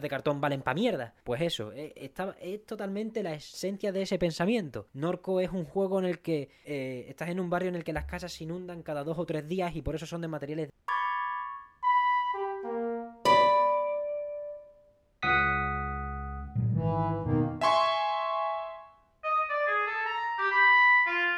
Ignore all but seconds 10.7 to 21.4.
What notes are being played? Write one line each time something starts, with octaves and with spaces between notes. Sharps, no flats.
B5 C#6 D6 G#6 A6
B5
G4
A#3
D5 B5
C#2 F#5 D#6 B6
A#2 F#3 G#3
G#1 D#3 E3
F1 B2 D#3 A#3
E5 G#5 C6 C#6
D#5
D5
G#4
A4
A#5
G4
B5
F4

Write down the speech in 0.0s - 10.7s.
de cartón valen pa' mierda. Pues eso, es, está- es totalmente la esencia de ese pensamiento. Norco es un juego en el que eh, estás en un barrio en el que las casas se inundan cada dos o tres días y por eso son de materiales